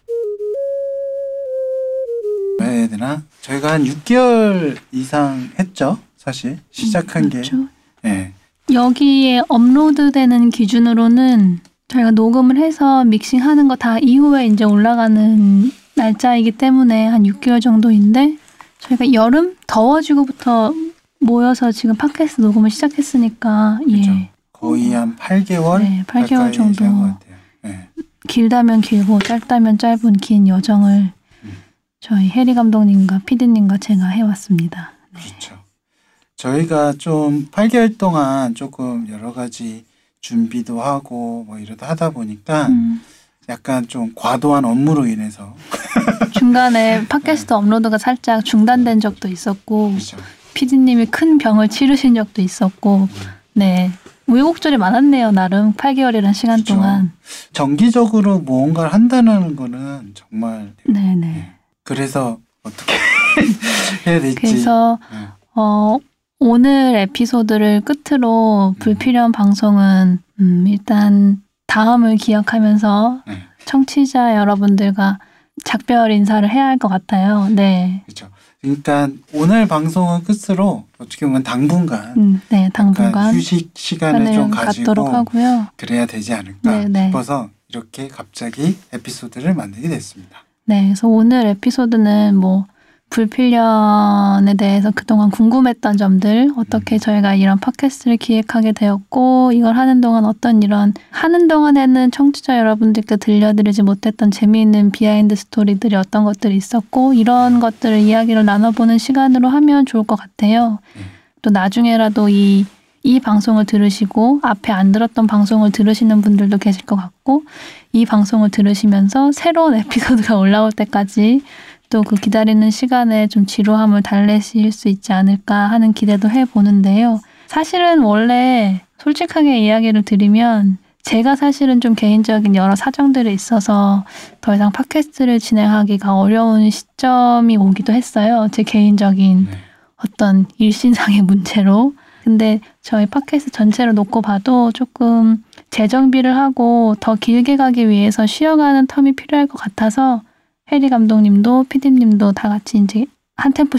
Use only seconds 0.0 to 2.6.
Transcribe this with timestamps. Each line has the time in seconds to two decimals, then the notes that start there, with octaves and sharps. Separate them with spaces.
0.08 A#4
0.24 G#4
0.39 G#4
0.54 C#5
1.46 C5
2.07 A#4
2.23 G#4
2.38 G4